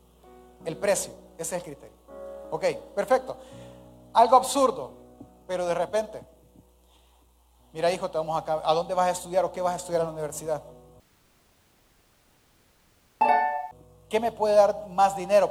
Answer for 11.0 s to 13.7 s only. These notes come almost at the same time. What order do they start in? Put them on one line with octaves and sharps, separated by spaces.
A5 D5 F#5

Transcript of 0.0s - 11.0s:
El precio. Ese es el criterio. Ok, perfecto. Algo absurdo, pero de repente, mira hijo, te vamos acá, ¿a dónde vas a estudiar o qué vas a estudiar en la universidad?